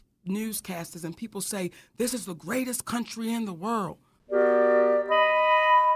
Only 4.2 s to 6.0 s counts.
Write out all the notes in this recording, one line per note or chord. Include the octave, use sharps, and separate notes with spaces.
B3 F#4 G4 A#4 D5
D#5 B5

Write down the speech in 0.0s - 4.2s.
newscasters and people say this is the greatest country in the world